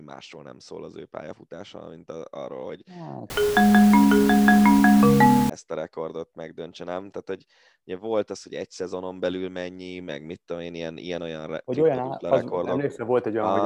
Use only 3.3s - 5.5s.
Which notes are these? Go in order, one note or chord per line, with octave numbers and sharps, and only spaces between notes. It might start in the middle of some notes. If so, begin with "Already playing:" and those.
G#4
G#3
G#3
C#4
G#4
G#3
G#3
C#4
G#3
C#3
B3